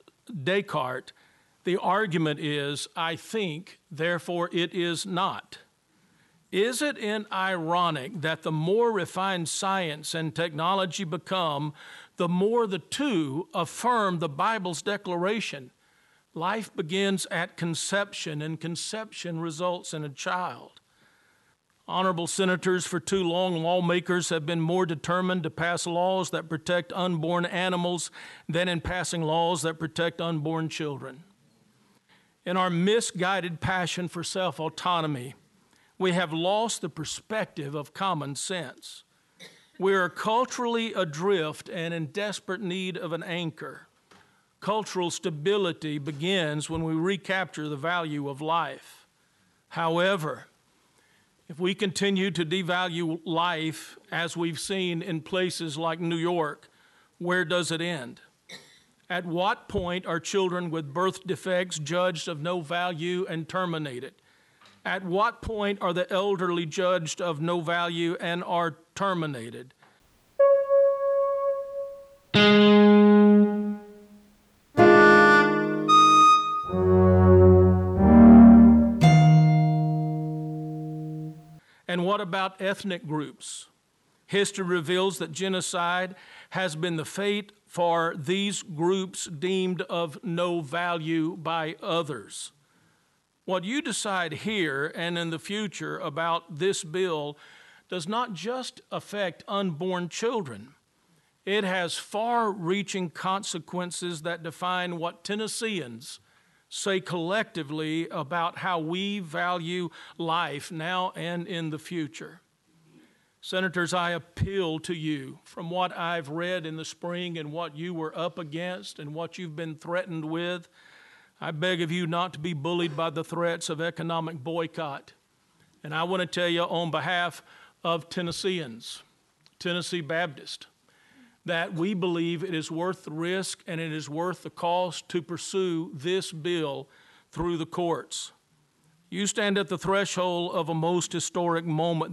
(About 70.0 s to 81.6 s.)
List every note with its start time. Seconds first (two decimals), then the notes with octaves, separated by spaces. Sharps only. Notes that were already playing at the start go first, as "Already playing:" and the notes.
70.39 C#5
72.35 G#3
74.77 D#3 G#3 D4 F4
75.89 D#6
76.67 F#2 F#3
77.97 D#2 G3 A#3
79.01 D#3 F5